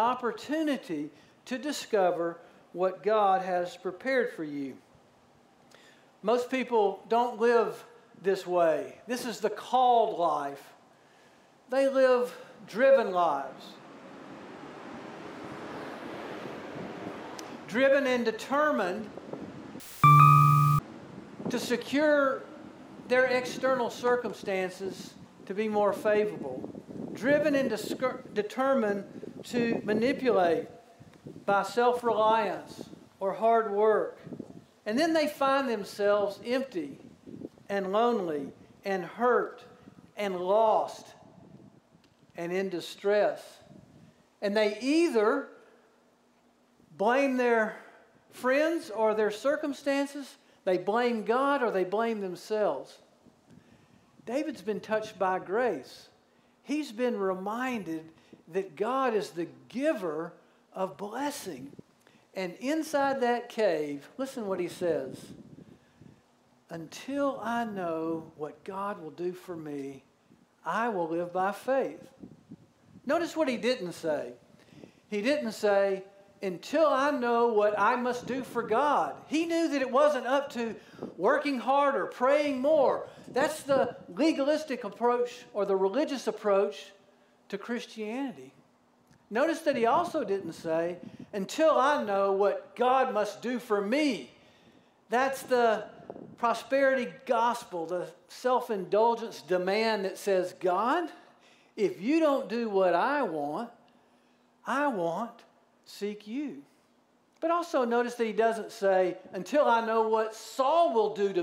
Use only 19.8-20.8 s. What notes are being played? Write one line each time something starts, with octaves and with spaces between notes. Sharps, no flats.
D3 D6
D#6